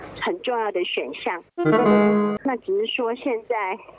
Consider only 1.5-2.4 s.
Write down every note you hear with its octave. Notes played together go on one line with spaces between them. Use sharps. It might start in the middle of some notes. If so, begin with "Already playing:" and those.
F4
D#3
A3
B3
G#3